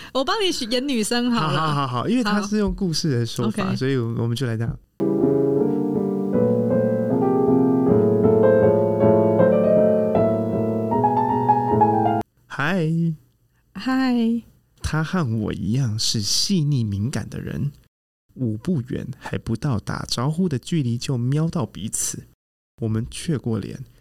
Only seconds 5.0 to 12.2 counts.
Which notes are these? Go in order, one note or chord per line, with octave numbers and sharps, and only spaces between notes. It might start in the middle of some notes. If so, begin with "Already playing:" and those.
Already playing: C#3 E3 G3
C#3 E3 G3
D3 G3 A#3
D3 G3 A#3
A#2 F#3 A3 B4
A#2 F#3 A3 C5
C3 F3 A#3 G#4
G4
G#4
C3 F3 A#3
A2 F#3 A#3 G#4
A2 F#3 A#3 A4
C5
A2 F3 G#3 C#5
A2 F3 G#3 C#5
D#3 F#3 A3 C5
D5
D#5
D#3 F#3 A3
A2 F#3 A#3 E5
A2 F#3 A#3
B2 G#3 A#5
G#5
A5
B2 G#3 A#5
G#5
A2 E3 G#3 A#5
G#5
G5
F5